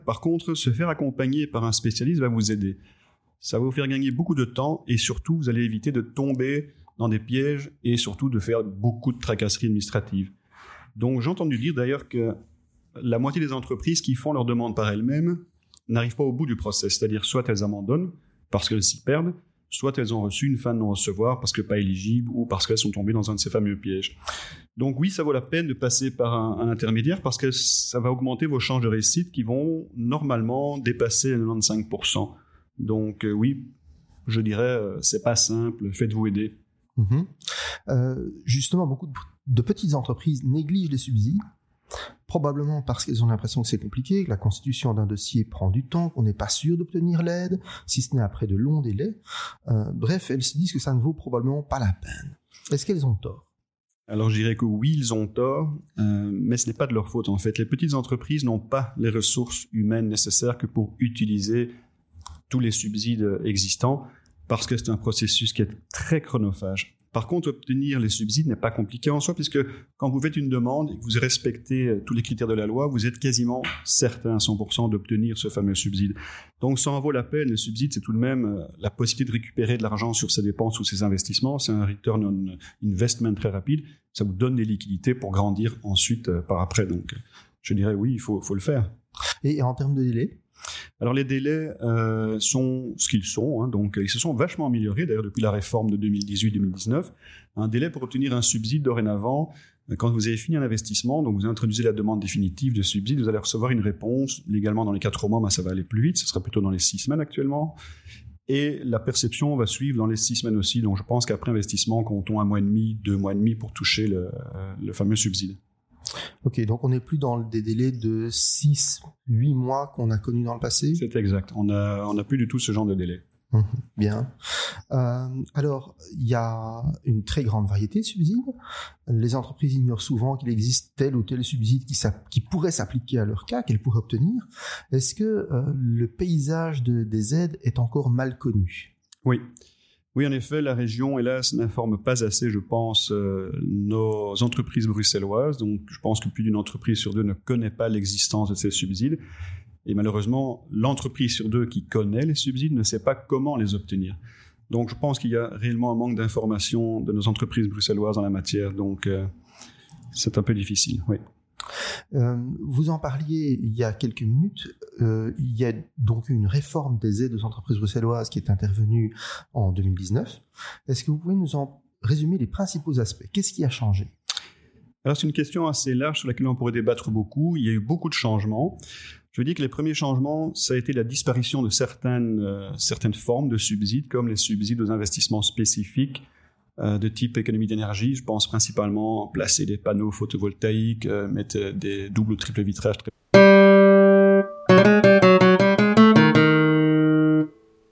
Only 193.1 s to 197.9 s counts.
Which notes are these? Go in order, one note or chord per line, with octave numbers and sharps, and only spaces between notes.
G3
F#3
G3
G#3
G3
F#3
F#3
G3
G#3
A3
D#3
D#3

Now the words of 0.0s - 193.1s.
Par contre, se faire accompagner par un spécialiste va vous aider. Ça va vous faire gagner beaucoup de temps et surtout, vous allez éviter de tomber dans des pièges et surtout de faire beaucoup de tracasseries administratives. Donc j'ai entendu dire d'ailleurs que la moitié des entreprises qui font leur demande par elles-mêmes n'arrivent pas au bout du process, c'est-à-dire soit elles abandonnent parce qu'elles s'y perdent, soit elles ont reçu une fin de non-recevoir parce que pas éligible ou parce qu'elles sont tombées dans un de ces fameux pièges. Donc oui, ça vaut la peine de passer par un, intermédiaire parce que ça va augmenter vos chances de réussite qui vont normalement dépasser 95%. Donc euh, oui, je dirais, euh, c'est pas simple, faites-vous aider. Mhm. Euh, justement, beaucoup de petites entreprises négligent les subsides Probablement parce qu'ils ont l'impression que c'est compliqué, que la constitution d'un dossier prend du temps, qu'on n'est pas sûr d'obtenir l'aide, si ce n'est après de longs délais. Euh, bref, elles se disent que ça ne vaut probablement pas la peine. Est-ce qu'elles ont tort? Alors je dirais que oui, ils ont tort, euh, mais ce n'est pas de leur faute en fait. Les petites entreprises n'ont pas les ressources humaines nécessaires que pour utiliser tous les subsides existants, parce que c'est un processus qui est très chronophage. Par contre, obtenir les subsides n'est pas compliqué en soi, puisque quand vous faites une demande et que vous respectez euh, tous les critères de la loi, vous êtes quasiment certain à 100% d'obtenir ce fameux subside. Donc, ça en vaut la peine. Le subside, c'est tout de même euh, la possibilité de récupérer de l'argent sur ses dépenses ou ses investissements. C'est un return on investment très rapide. Ça vous donne des liquidités pour grandir ensuite euh, par après. Donc, je dirais oui, il faut, faut le faire. Et en termes de délai? Alors les délais euh, sont ce qu'ils sont, hein, donc ils se sont vachement améliorés d'ailleurs depuis la réforme de 2018-2019. Un délai pour obtenir un subside dorénavant, euh, quand vous avez fini un investissement, donc vous introduisez la demande définitive de subside, vous allez recevoir une réponse légalement dans les quatre mois, mais ça va aller plus vite, ce sera plutôt dans les six semaines actuellement. Et la perception va suivre dans les six semaines aussi, donc je pense qu'après investissement, comptons un mois et demi, deux mois et demi pour toucher le, euh, le fameux subside. Ok, donc on n'est plus dans des délais de 6, 8 mois qu'on a connus dans le passé C'est exact, on n'a on a plus du tout ce genre de délai. Mhm, bien. Euh, alors, il y a une très grande variété de subsides. Les entreprises ignorent souvent qu'il existe tel ou tel subside qui, qui pourrait s'appliquer à leur cas, qu'elles pourraient obtenir. Est-ce que euh, le paysage de, des aides est encore mal connu? Oui. Oui, en effet, la région, hélas, n'informe pas assez, je pense, euh, nos entreprises bruxelloises. Donc, je pense que plus d'une entreprise sur deux ne connaît pas l'existence de ces subsides. Et malheureusement, l'entreprise sur deux qui connaît les subsides ne sait pas comment les obtenir. Donc, je pense qu'il y a réellement un manque d'information de nos entreprises bruxelloises en la matière. Donc, euh, c'est un peu difficile, oui. Euh, vous en parliez il y a quelques minutes. Euh, il y a donc une réforme des aides aux entreprises bruxelloises qui est intervenue en 2019. Est-ce que vous pouvez nous en résumer les principaux aspects? Qu'est-ce qui a changé? Alors c'est une question assez large sur laquelle on pourrait débattre beaucoup. Il y a eu beaucoup de changements. Je dire que les premiers changements, ça a été la disparition de certaines, euh, certaines formes de subsides, comme les subsides aux investissements spécifiques, de type économie d'énergie. Je pense principalement placer des panneaux photovoltaïques, euh, mettre des doubles ou triples vitrages très